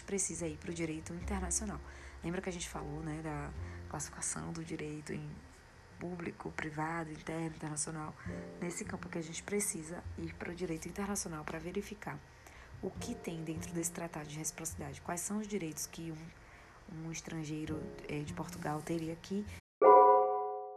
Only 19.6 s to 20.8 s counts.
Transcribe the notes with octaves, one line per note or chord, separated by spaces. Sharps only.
G#4 C5 F#5 B5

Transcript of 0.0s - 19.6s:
precisa ir para o direito internacional. Lembra que a gente falou, né, da classificação do direito em público, privado, interno, internacional? Nesse campo que a gente precisa ir para o direito internacional para verificar o que tem dentro desse tratado de reciprocidade, quais são os direitos que um, um estrangeiro é, de Portugal teria aqui